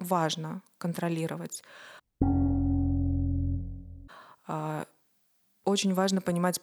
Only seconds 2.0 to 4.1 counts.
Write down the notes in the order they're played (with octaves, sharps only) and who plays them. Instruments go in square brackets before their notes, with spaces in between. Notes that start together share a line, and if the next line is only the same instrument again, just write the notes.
[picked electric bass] F1 C#4